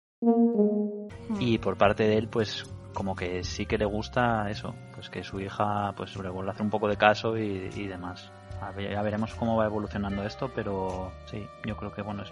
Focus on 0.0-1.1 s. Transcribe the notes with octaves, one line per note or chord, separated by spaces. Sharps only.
A#3
G#3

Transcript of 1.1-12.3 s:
Mm. y por parte de él, pues como que sí que le gusta eso, pues que su hija pues le vuelva a hacer un poco de caso y, y demás. A ver, ya veremos cómo va evolucionando esto, pero sí, yo creo que bueno, es